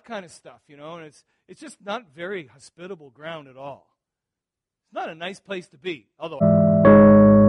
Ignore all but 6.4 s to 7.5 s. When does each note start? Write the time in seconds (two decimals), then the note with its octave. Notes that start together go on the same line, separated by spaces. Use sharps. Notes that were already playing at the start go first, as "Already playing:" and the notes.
Already playing: G#2 E3 G#3 D5 E5
6.84 G#1 G#2 G#3 C#5